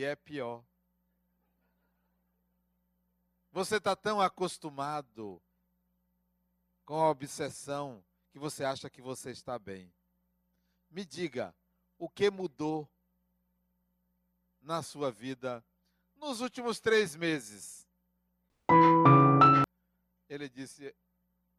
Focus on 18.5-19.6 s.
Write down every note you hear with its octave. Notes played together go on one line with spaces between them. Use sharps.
E3 B5
C#3 D6
E6